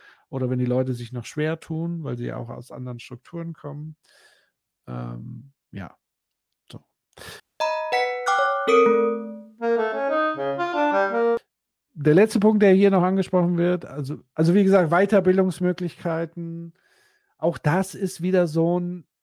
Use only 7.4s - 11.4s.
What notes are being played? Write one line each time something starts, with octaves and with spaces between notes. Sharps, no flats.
D#5 A#5 B5
B4 F#5 B6 C#7
G5 D6 F6 F#6
C#5
C4 A4 A#4 D#6 C#7 D7
A3
A#3
A3
C#4
D#4
C#3
F4
D4
G3
A#3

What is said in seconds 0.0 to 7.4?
oder wenn die Leute sich noch schwer tun, weil sie auch aus anderen Strukturen kommen. Ähm, ja, so.